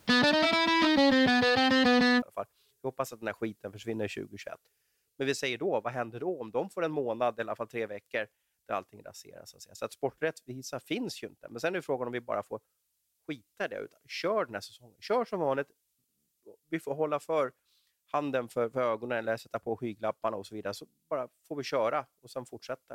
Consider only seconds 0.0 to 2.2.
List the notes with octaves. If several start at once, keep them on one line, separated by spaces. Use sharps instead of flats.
B3
D4
D#4
E4
E4
E4
D#4
C#4
C4
B3
B3
C4
C4
B3
B3